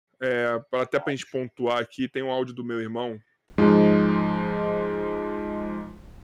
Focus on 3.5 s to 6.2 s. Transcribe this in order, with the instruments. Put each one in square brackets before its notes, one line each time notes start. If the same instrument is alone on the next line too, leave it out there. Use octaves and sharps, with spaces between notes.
[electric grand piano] G#2 F3 G#3 D#4